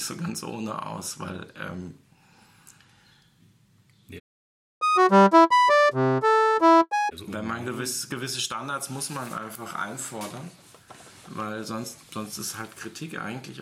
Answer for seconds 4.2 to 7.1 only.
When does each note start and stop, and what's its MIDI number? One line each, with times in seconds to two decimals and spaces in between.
4.82 4.97 87
4.97 5.06 66
5.11 5.26 55
5.33 5.44 64
5.51 5.69 83
5.69 5.89 74
5.94 6.18 48
6.23 6.57 69
6.61 6.81 64
6.92 7.08 80